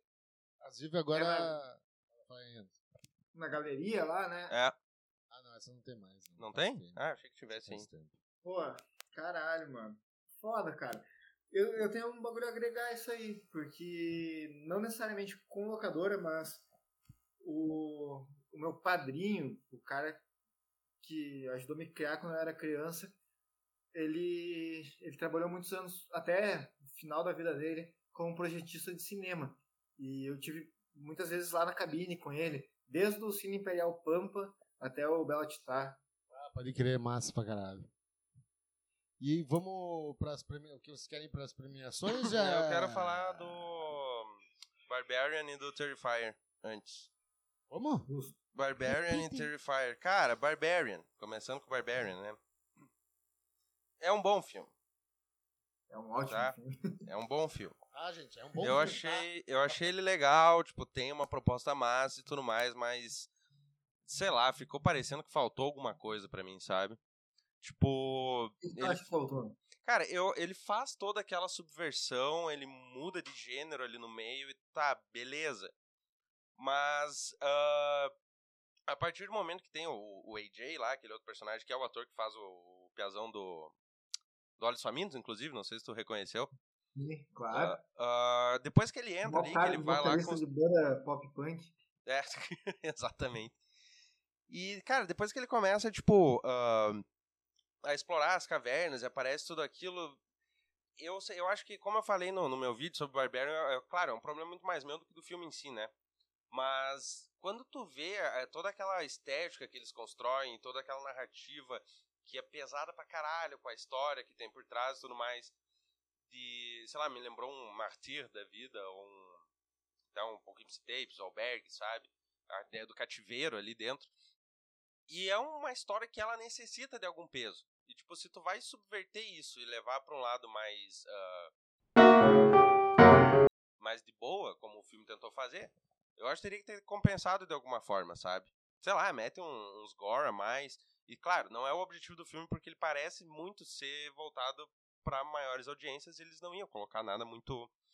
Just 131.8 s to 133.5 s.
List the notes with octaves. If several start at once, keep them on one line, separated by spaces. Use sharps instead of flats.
A#3 F#4 E5
A2 C#3
G4
F#2 A#3 F#5
C3
C#3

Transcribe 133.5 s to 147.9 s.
mais de boa, como o filme tentou fazer, eu acho que teria que ter compensado de alguma forma, sabe? Sei lá, mete um- uns gore a mais. E, claro, não é o objetivo do filme porque ele parece muito ser voltado pra maiores audiências eles não iam colocar nada muito,